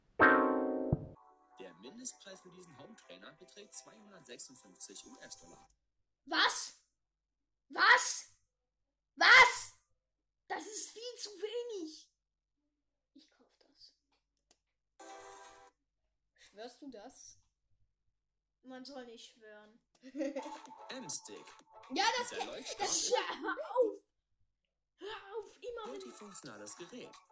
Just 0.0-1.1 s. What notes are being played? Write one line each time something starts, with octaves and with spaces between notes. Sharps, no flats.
C4 C#4 D#4 F#4 A4 A#4